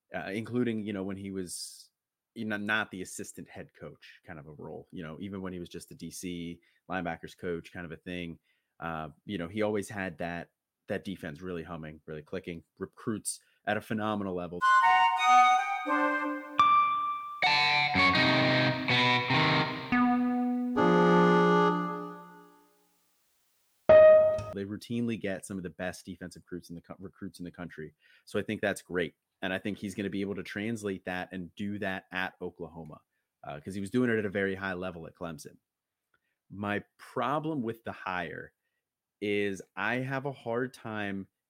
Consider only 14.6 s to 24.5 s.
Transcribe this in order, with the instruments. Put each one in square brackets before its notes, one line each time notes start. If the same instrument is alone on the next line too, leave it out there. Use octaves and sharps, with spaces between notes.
[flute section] C6 F#6
F#5 A#5
F#5 D#6
G5
D4 C5
[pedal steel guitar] D6
[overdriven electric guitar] F#5 A5
F#2 C#5
C3 D#4
B2 B3
C3 D#3
[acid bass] B3
[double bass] F3 [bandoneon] D4 G#4
[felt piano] D#5